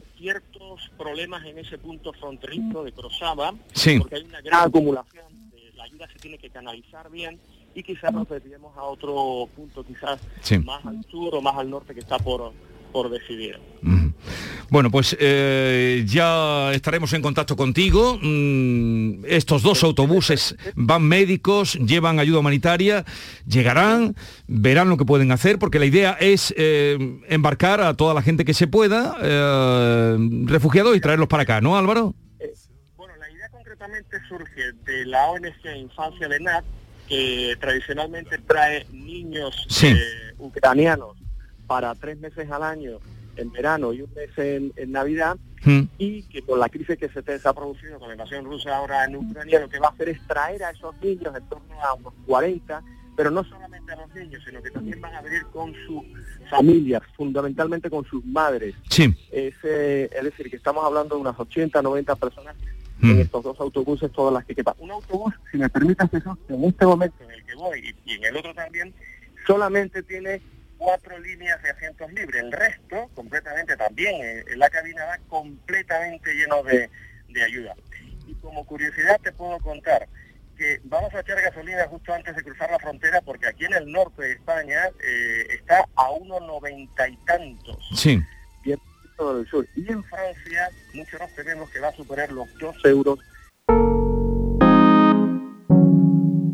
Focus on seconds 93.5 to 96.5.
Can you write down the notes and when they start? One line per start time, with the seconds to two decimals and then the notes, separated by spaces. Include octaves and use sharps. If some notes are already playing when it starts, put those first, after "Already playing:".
93.69 F#1 A#3 A4 A#4
94.61 F3 G#3 C4 D#4 G#6
95.70 D#3 E3 F#3 C#4